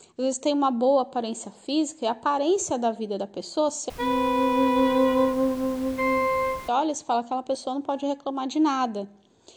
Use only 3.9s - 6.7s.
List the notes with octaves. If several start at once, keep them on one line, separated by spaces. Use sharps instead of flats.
C4 B4
C5